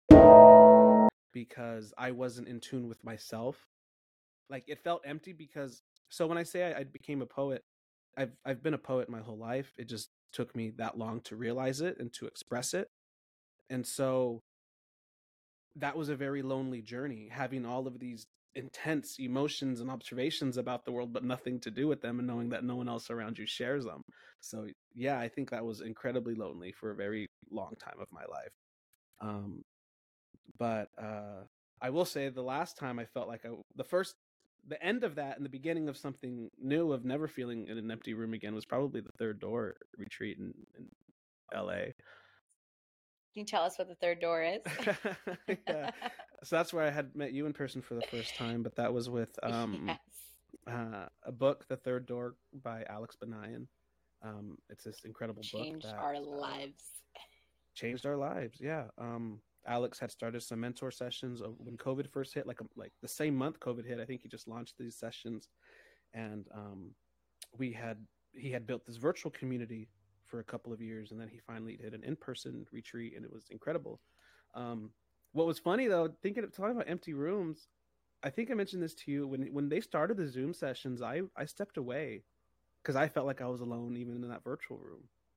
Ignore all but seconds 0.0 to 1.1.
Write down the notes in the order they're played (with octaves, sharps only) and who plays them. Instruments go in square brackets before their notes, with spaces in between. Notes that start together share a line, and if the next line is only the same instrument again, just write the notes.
[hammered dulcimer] A2 D#3 A#4 [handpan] D#4 [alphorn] B4